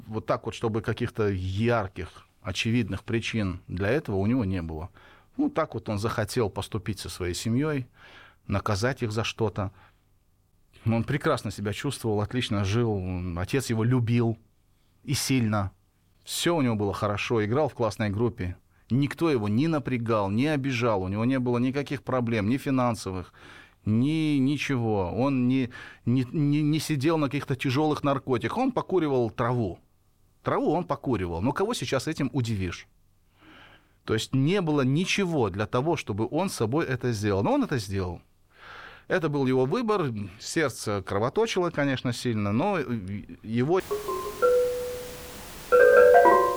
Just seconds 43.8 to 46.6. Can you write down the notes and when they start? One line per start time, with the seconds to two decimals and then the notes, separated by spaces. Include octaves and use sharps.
43.91 G#4
44.08 F#4
44.25 G#4
44.42 B4
45.72 B4
45.79 A4 C#5
45.92 C#5
45.97 B4 D5
46.14 C#5 F5
46.25 F4
46.31 F#4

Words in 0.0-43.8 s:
вот так вот, чтобы каких-то ярких, очевидных причин для этого у него не было. Ну, так вот он захотел поступить со своей семьей, наказать их за что-то. Он прекрасно себя чувствовал, отлично жил, отец его любил и сильно. Все у него было хорошо, играл в классной группе. Никто его не напрягал, не обижал, у него не было никаких проблем, ни финансовых, ни ничего. Он не, не, не, не сидел на каких-то тяжелых наркотиках, он покуривал траву. Траву он покуривал. Но кого сейчас этим удивишь? То есть не было ничего для того, чтобы он с собой это сделал. Но он это сделал. Это был его выбор. Сердце кровоточило, конечно, сильно, но его